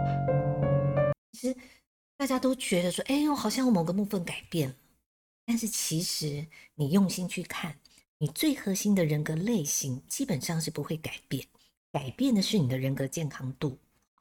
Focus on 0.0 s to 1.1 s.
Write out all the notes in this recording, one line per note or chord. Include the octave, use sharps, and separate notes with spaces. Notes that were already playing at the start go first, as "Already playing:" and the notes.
Already playing: F#1 F5
D3 C5
F#1 C#5
D5